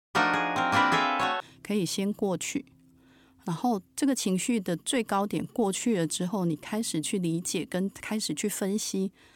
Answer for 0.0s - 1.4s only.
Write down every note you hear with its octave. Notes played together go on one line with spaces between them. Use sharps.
F3 A3 D4 D#4 F#4 A#4
G#4
C4 A#4
A#3 C4 D4 A#4 B4
G#4 A4 E5 F5
A3 F#4 C#5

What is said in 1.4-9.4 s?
可以先过去。然后这个情绪的最高点过去了之后，你开始去理解跟开始去分析，